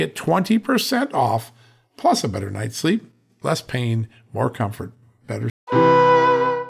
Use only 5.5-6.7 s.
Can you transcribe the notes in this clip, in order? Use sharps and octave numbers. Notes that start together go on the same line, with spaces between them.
C3 E3 B4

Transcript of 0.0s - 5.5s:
get 20% off plus a better night's sleep, less pain, more comfort, better